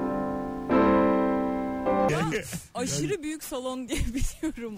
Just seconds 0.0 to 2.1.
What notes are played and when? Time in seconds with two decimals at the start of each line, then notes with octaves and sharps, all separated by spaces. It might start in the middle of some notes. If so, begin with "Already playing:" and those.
Already playing: D3 G3 C4 F4
0.69 G3 C4 E4 A4 C5
1.86 G3 D4 G4 C5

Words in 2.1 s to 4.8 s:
Yani, Aşırı büyük salon diye biliyorum